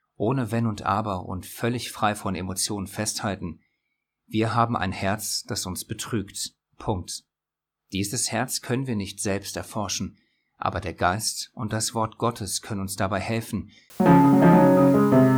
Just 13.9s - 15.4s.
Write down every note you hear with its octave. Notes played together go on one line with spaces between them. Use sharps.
F#3
C#3 F3
C#3
F#3
F3 D#4
F#3
C#3
C#3
G#3
C3